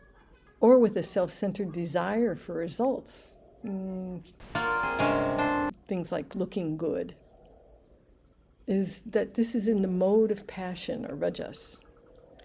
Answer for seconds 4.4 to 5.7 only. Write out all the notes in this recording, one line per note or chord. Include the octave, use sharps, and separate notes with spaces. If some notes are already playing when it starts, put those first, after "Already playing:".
A#3 F4 C#5 D5 F#5
C4 G#4
G2 C3 G#3 C4 C#4
D4 A4 C5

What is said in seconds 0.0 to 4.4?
or with a self centered desire for results, mm,